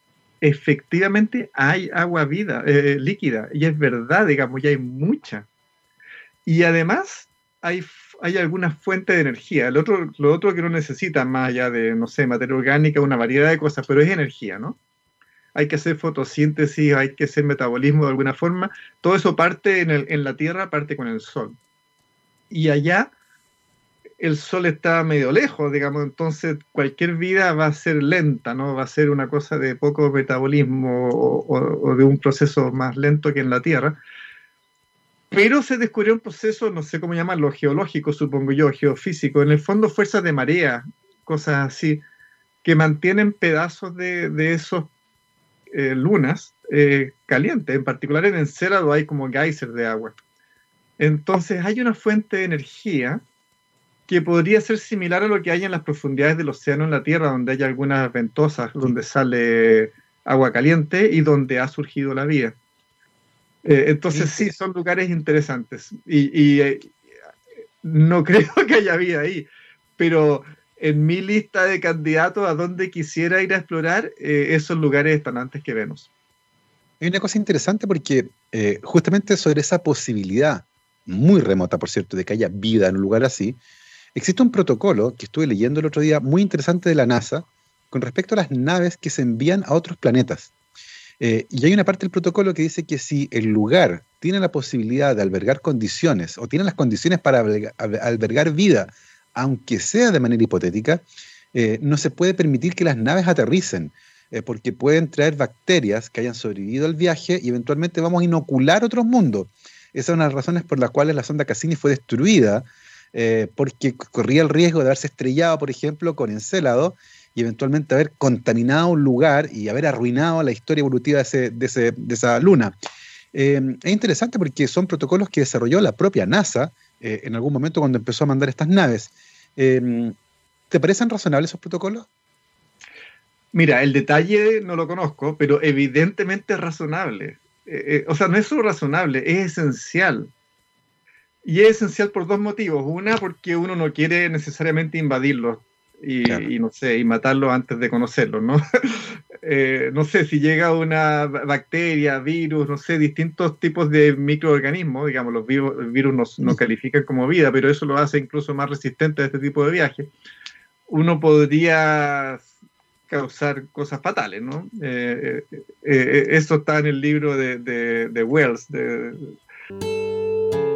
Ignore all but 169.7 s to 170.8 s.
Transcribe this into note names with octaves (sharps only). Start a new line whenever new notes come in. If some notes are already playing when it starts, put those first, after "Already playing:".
Already playing: G2 G3
A4
C#3 F3